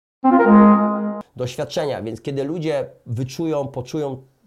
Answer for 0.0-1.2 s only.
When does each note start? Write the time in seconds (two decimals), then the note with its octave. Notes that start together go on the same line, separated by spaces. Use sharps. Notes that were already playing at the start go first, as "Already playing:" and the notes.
0.24 C4
0.32 F4
0.39 A#4
0.46 G#3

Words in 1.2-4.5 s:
doświadczenia. Więc kiedy ludzie wyczują, poczują